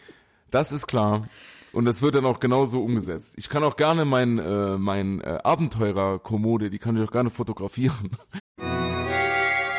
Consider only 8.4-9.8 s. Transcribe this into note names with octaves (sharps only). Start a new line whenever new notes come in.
F2 B2 E3 F#4 D#6
G4 C#5 F5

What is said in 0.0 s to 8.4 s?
Das ist klar. Und das wird dann auch genauso umgesetzt. Ich kann auch gerne mein, äh, mein äh, Abenteurer-Kommode, die kann ich auch gerne fotografieren.